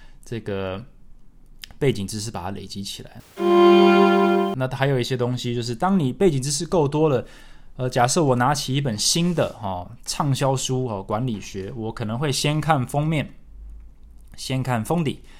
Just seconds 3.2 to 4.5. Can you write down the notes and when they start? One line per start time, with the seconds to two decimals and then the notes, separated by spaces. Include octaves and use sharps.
3.42 G3 F4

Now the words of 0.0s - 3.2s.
这个背景知识把它累积起来。